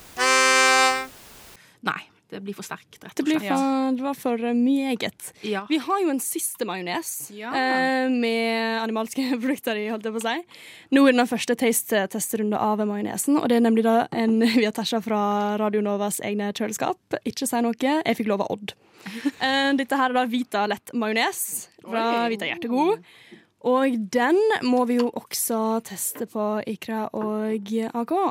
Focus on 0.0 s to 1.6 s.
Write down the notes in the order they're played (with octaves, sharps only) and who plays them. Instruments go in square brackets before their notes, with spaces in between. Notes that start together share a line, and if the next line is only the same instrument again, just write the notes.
[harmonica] C4 G4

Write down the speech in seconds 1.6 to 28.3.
Nei. Det blir for sterkt, rett Det, og blir slett. for, det var for meget. Ja. Vi har jo en siste majones Ja. eh, med animalske produkter i, holdt jeg på å si. Nå er det den første taste-testrunde av majonesen, og det er nemlig da en vi har tæsja fra Radio Novas egne kjøleskap. Ikke si noe, jeg fikk lov av Odd. Eh, dette her er da Vita lett majones fra Oi. Vita Hjertegod. Og den må vi jo også teste på Ikra og AK.